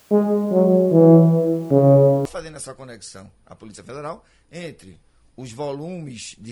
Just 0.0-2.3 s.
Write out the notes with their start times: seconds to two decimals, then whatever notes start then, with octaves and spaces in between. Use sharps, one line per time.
0.11 G#3
0.51 F#3
0.91 E3
1.71 C#3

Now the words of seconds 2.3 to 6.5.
fazendo essa conexão, a Polícia Federal, entre os volumes de